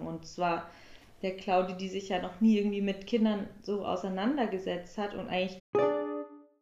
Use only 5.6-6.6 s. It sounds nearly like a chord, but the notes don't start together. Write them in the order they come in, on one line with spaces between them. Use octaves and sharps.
G#4 D5 D4